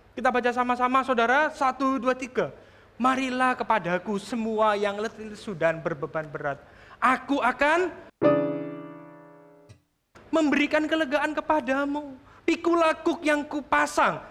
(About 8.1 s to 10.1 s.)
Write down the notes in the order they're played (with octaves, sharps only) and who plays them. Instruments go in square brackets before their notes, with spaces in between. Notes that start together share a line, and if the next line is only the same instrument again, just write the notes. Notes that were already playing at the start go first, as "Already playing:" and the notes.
[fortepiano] C#3 E3 D4 D5 D#6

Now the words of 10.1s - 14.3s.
memberikan kelegaan kepadamu. Pikulah kuk yang kupasang